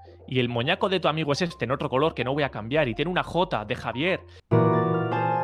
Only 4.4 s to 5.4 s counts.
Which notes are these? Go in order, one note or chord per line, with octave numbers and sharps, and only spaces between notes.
A#2 E3 F#4 B4 D5 A#5
A6
F6
G#4 C5 G#5 A5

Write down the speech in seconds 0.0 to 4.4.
y el moñaco de tu amigo es este en otro color que no voy a cambiar y tiene una J de Javier